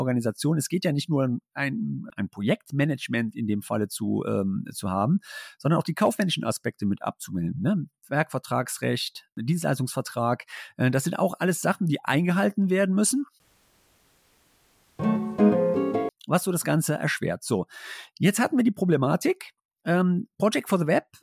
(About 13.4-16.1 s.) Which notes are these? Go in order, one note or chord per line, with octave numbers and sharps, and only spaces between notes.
D#3 F#3 A3
F#4
G#3 A#3 B3 D#4 G#4
F3
C#4 G4 A4
C#4 E4 A4 F5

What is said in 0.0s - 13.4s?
Organisation, es geht ja nicht nur ein, ein Projektmanagement in dem Falle zu, ähm, zu haben, sondern auch die kaufmännischen Aspekte mit abzumelden. Ne? Werkvertragsrecht, Dienstleistungsvertrag, äh, das sind auch alles Sachen, die eingehalten werden müssen,